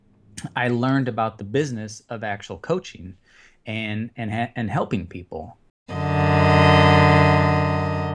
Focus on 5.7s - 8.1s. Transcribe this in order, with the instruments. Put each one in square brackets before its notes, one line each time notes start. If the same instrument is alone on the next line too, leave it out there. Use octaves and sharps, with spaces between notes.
[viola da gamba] F#2 D3 D#5